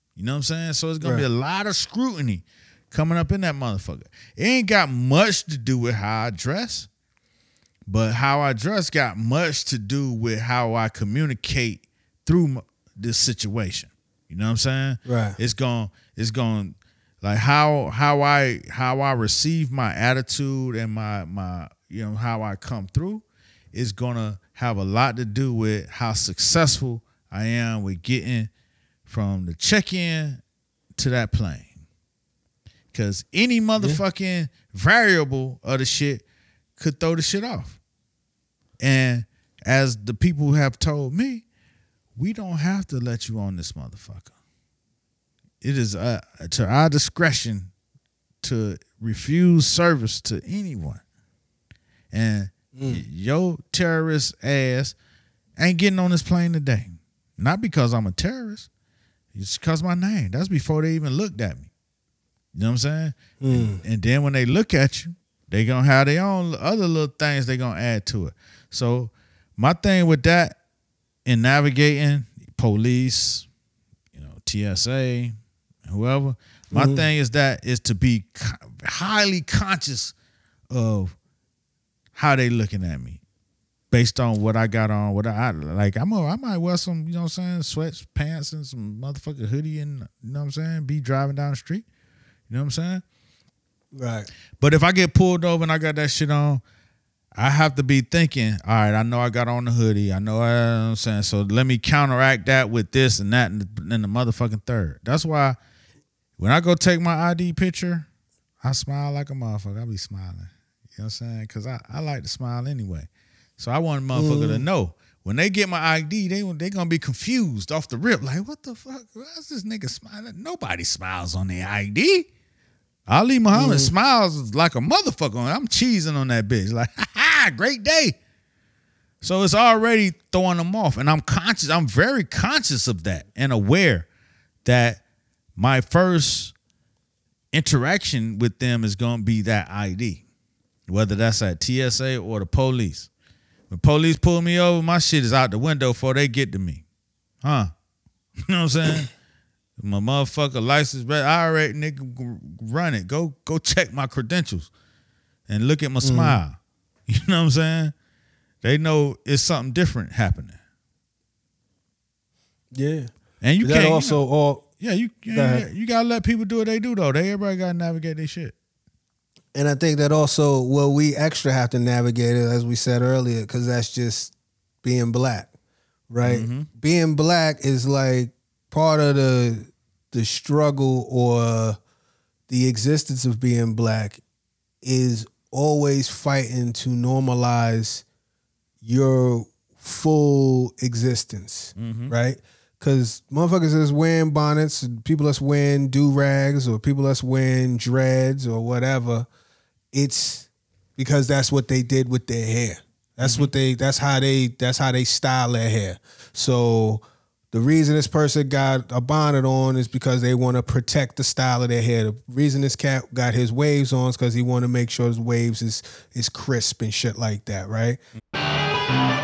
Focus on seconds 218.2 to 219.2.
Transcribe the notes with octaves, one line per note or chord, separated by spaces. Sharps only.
D2 G4
G#4
B4
C2
D5